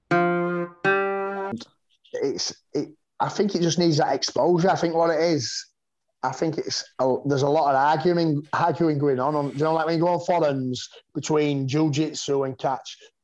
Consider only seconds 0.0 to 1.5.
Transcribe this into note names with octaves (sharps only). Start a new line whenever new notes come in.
F3
G3